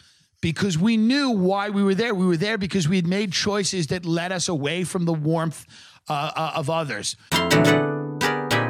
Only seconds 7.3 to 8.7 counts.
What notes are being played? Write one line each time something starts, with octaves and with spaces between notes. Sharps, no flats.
F2 E4 F5 C6
A#2 D3 E3 F#3 A3 B3
D4 G#4 A4 B4 D5 F#5
B3 G4 G#4 A#4 D5
A#2 C4 D#4 G4 G#5 B5